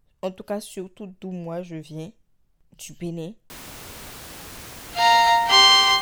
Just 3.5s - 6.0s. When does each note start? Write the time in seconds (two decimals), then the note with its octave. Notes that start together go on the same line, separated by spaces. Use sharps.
4.96 F5 A#5
5.48 G4 C6